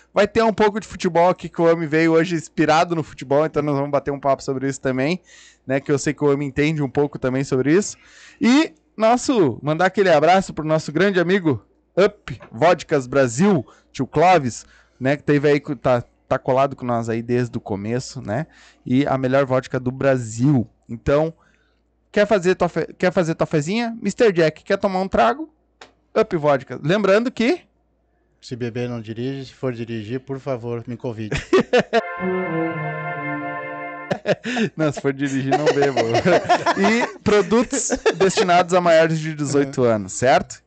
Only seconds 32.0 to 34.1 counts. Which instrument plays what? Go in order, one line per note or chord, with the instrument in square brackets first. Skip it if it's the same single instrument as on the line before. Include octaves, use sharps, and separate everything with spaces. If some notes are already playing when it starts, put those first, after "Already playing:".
Already playing: [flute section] F4 A4 C5 F5
[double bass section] F#3
E3
D#3
D3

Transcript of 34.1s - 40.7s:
Não, se for dirigir, não bebo. e produtos destinados a maiores de 18 anos, certo?